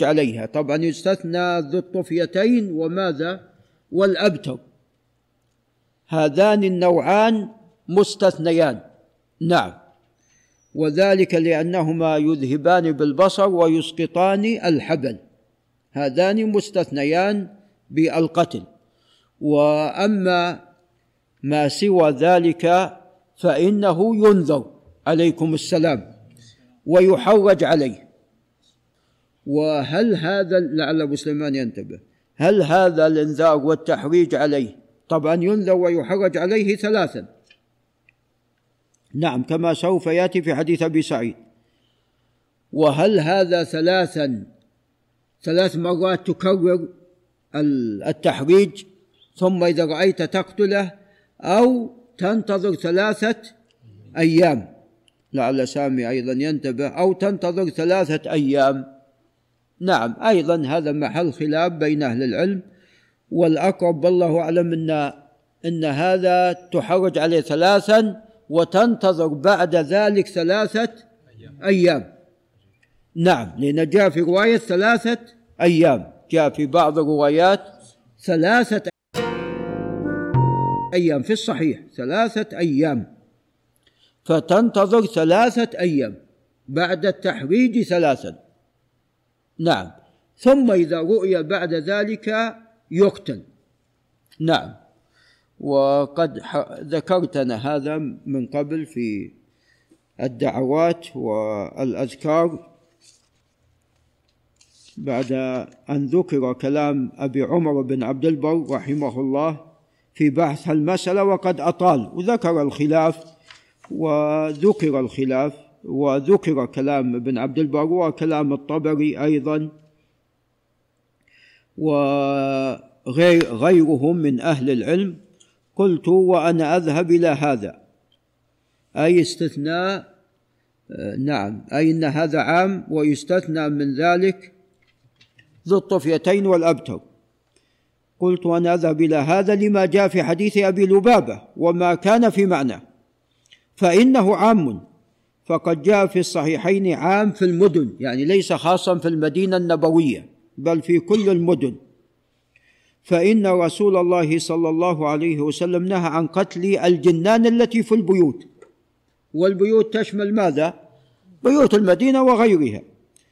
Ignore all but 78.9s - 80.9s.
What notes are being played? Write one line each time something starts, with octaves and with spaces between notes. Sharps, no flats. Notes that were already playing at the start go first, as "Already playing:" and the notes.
F#1 E3 F3 A#3
G#1
D4
F#1 C3 A#5